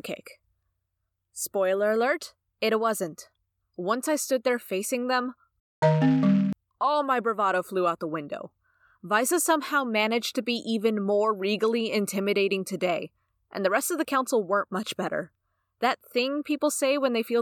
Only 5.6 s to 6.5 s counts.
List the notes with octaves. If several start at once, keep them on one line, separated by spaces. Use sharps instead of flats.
D#3 D#5
C4
G3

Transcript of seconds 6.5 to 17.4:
all my bravado flew out the window. Visa somehow managed to be even more regally intimidating today, and the rest of the council weren't much better. That thing people say when they feel